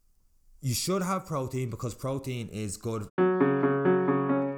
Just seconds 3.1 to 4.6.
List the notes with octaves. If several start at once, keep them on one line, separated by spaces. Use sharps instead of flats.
F#3
C#3
C#3
F#3
C#3
C#4